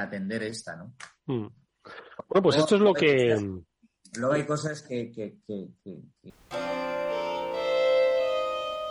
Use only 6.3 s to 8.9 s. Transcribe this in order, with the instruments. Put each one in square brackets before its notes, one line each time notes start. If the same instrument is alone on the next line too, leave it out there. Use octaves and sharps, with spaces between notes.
[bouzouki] F3 C4 D4
[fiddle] A4 A#4
C5 E5
D#5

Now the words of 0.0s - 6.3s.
atender esta, ¿no? Hmm. Bueno, pues esto es lo que... Luego hay cosas que, que, que,